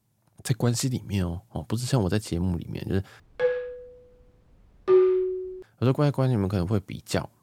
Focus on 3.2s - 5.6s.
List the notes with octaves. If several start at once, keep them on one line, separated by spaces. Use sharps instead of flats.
B4
F#4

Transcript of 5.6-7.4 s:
有时候关系关系里面可能会比较，